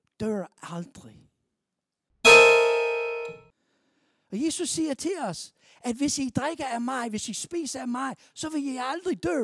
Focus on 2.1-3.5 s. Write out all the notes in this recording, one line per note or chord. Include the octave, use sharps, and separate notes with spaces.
A4 A#4 C5 D#5 E5 G#5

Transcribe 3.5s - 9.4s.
Og Jesus siger til os, at hvis I drikker af mig, hvis I spiser af mig, så vil I aldrig dø.